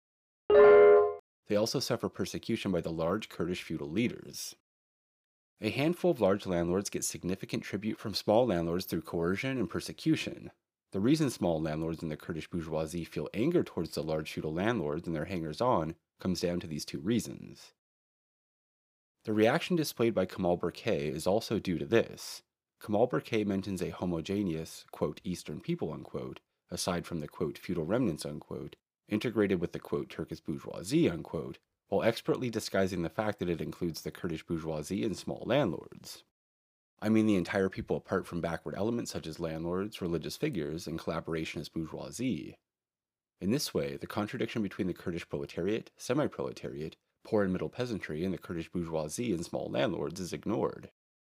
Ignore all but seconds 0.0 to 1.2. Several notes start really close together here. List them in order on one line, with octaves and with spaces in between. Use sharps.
G#4 D5 C6 F5 B4